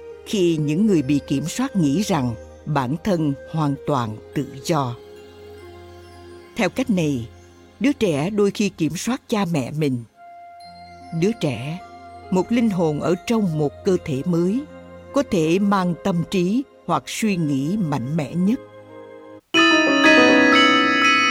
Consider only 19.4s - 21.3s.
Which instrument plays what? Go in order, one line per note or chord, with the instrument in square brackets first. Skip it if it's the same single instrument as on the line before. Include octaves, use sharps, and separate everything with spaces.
[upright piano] E4 [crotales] D#6 A6 D#7 F#7
[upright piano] D#4
C#4
[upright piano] D#4 [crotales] G#6 B6 D#7
[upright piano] B3
C#4
[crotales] E6 G#6 C#7 F#7
E6 B6 D#7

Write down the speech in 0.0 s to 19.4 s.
khi những người bị kiểm soát nghĩ rằng bản thân hoàn toàn tự do. Theo cách này, đứa trẻ đôi khi kiểm soát cha mẹ mình. Đứa trẻ, một linh hồn ở trong một cơ thể mới, có thể mang tâm trí hoặc suy nghĩ mạnh mẽ nhất